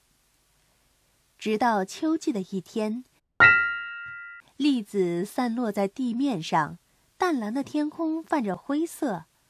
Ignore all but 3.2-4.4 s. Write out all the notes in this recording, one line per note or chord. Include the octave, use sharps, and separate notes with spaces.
F6 A#6 B6 E7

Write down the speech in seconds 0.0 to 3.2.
直到秋季的一天，